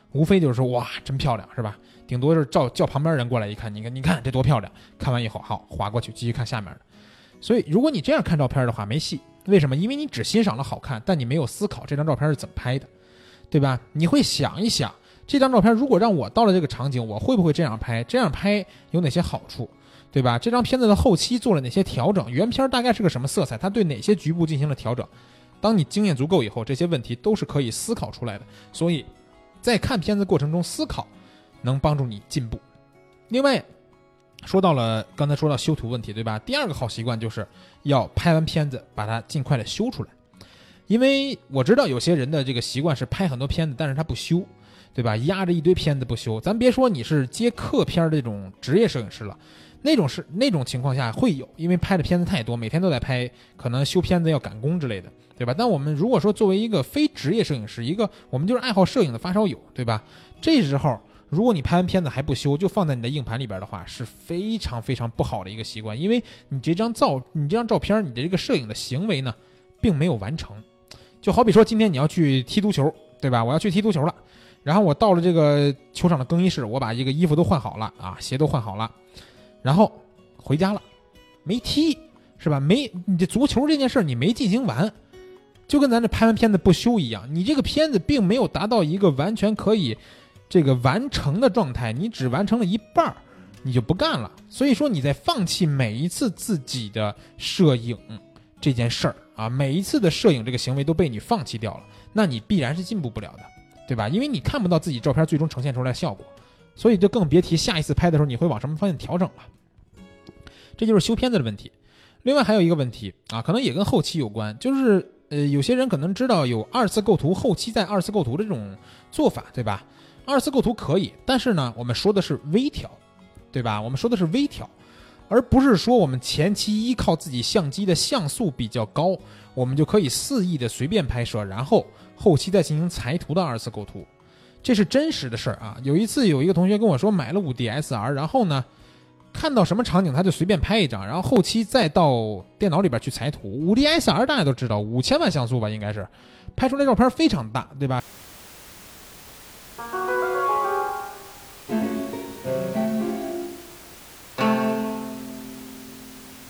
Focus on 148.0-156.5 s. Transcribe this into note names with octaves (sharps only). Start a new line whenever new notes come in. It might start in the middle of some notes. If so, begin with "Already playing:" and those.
A#3
F#4
B4
F5
C#5
G#3
G4
A3 A#3 E4 F4 G#4
C#4 F#4
A#4
C3 D#3 F#3 G4
A3 F#4 E5 G5
C#4 E4 F4 G4
C3 A3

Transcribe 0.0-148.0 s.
无非就是说哇，真漂亮，是吧？顶多是叫叫旁边人过来一看，你看，你看这多漂亮。看完以后，好划过去，继续看下面的。所以，如果你这样看照片的话，没戏。为什么？因为你只欣赏了好看，但你没有思考这张照片是怎么拍的，对吧？你会想一想。这张照片如果让我到了这个场景，我会不会这样拍？这样拍有哪些好处，对吧？这张片子的后期做了哪些调整？原片大概是个什么色彩？它对哪些局部进行了调整？当你经验足够以后，这些问题都是可以思考出来的。所以，在看片子过程中思考，能帮助你进步。另外，说到了刚才说到修图问题，对吧？第二个好习惯就是要拍完片子把它尽快的修出来，因为我知道有些人的这个习惯是拍很多片子，但是他不修。对吧？压着一堆片子不修，咱别说你是接客片儿这种职业摄影师了，那种是那种情况下会有，因为拍的片子太多，每天都在拍，可能修片子要赶工之类的，对吧？但我们如果说作为一个非职业摄影师，一个我们就是爱好摄影的发烧友，对吧？这时候如果你拍完片子还不修，就放在你的硬盘里边的话，是非常非常不好的一个习惯，因为你这张照，你这张照片，你的这个摄影的行为呢，并没有完成。就好比说今天你要去踢足球，对吧？我要去踢足球了。然后我到了这个球场的更衣室，我把这个衣服都换好了啊，鞋都换好了，然后回家了，没踢是吧？没你这足球这件事儿你没进行完，就跟咱这拍完片子不修一样，你这个片子并没有达到一个完全可以这个完成的状态，你只完成了一半儿，你就不干了。所以说你在放弃每一次自己的摄影这件事儿啊，每一次的摄影这个行为都被你放弃掉了，那你必然是进步不了的。对吧？因为你看不到自己照片最终呈现出来的效果，所以就更别提下一次拍的时候你会往什么方向调整了。这就是修片子的问题。另外还有一个问题啊，可能也跟后期有关，就是呃，有些人可能知道有二次构图，后期再二次构图的这种做法，对吧？二次构图可以，但是呢，我们说的是微调，对吧？我们说的是微调。而不是说我们前期依靠自己相机的像素比较高，我们就可以肆意的随便拍摄，然后后期再进行裁图的二次构图，这是真实的事儿啊。有一次有一个同学跟我说买了五 D S R，然后呢，看到什么场景他就随便拍一张，然后后期再到电脑里边去裁图。五 D S R 大家都知道，五千万像素吧，应该是 拍出来照片非常大，对吧？